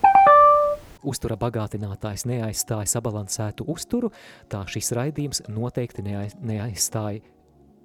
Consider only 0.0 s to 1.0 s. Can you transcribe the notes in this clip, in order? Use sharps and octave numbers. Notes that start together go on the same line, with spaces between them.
G5
G5
D5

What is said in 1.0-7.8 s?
uztura bagātinātājs neaizstāja sabalansētu uzturu, tā šis raidījums noteikti neaizstāja